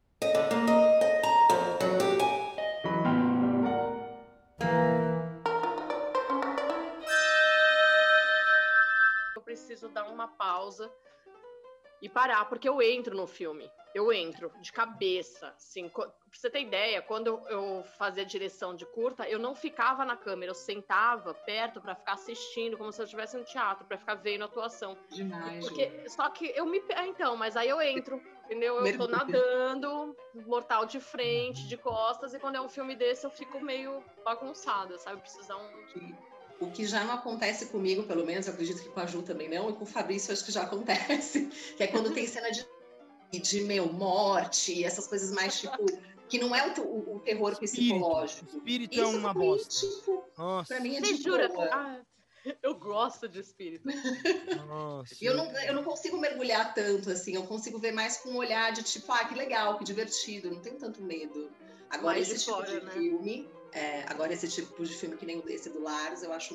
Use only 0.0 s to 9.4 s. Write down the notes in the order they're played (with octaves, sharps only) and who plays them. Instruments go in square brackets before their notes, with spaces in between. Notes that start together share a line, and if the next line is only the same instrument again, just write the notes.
[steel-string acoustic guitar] D#5
D3
A#3
D#5
D#5
A#5
F2
F#3
G4
G#5
[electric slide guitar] D#5
[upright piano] E3 F#3 B5
[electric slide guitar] A2 B3 [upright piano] G5 C6 F6
[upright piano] G3
A#4 D5 F#5
[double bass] E3 [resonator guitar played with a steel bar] A#3
[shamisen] A#4
F4
D#4
D5
C5
C#4
C#4
D5
E4
[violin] D#5 [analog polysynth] E6 G6 A6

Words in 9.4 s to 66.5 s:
eu preciso dar uma pausa e parar, porque eu entro no filme. Eu entro de cabeça. Assim, pra você ter ideia, quando eu, fazia direção de curta, eu não ficava na câmera, eu sentava perto pra ficar assistindo, como se eu estivesse no teatro, pra ficar vendo a atuação. Demais. Porque, só que eu me. ah, Então, mas aí eu entro, entendeu? Eu tô Mergulha. nadando, mortal de frente, de costas, e quando é um filme desse eu fico meio bagunçada, sabe? Precisar um. O que já não acontece comigo, pelo menos, eu acredito que com a Ju também não, e com o Fabrício acho que já acontece, que é quando tem cena de, de meu, morte, essas coisas mais tipo. Que não é o, o- o terror psicológico. Espírito é Isso uma pra mim, bosta. tipo, Nossa, pra mim é Você de jura? boa. Ah, eu gosto de espírito. nossa. E eu não, eu não consigo mergulhar tanto, assim, eu consigo ver mais com um olhar de tipo, ah, que legal, que divertido, eu não tenho tanto medo. Agora, Mais esse tipo fora, de né? filme, é, agora esse tipo de filme que nem o desse do Laros, eu acho